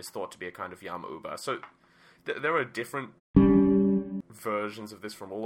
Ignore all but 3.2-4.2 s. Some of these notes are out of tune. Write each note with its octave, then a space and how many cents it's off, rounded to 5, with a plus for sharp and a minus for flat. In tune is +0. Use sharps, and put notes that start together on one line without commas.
G3 +0 C#4 +30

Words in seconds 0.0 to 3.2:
is thought to be a kind of Yama-uba. So th- there are different